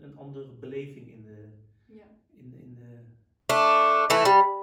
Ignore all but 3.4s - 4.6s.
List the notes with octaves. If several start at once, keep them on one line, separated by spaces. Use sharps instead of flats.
A3 D4
E3 A3
G3